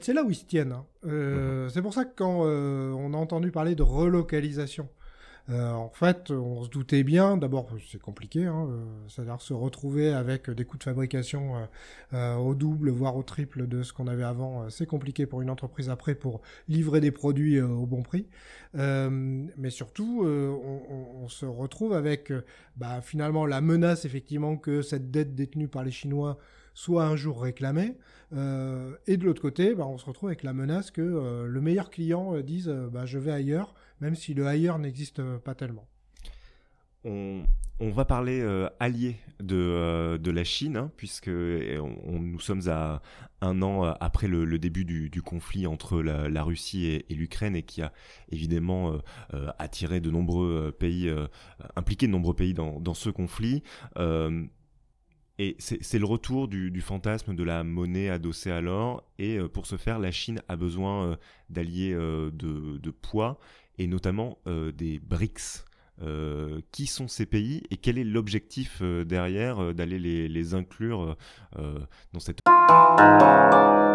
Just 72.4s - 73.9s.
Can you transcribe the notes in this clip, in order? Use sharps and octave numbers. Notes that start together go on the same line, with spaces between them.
F4
E3
G#2
C#3
D5